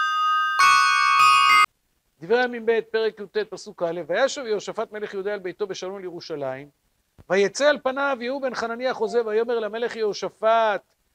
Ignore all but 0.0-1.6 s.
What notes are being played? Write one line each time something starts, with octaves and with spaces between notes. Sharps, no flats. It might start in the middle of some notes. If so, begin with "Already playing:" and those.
Already playing: D#6 G6
C#6 D6 F#6 C#7
D#6 D#7
C7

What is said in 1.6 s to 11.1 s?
דברי הימים ב' פרק י"ט פסוק א', וישב יהושפט מלך יהודה אל ביתו בשלום לירושלים, ויצא על פניו יהוא בן חנניה חוזה ויאמר למלך יהושפט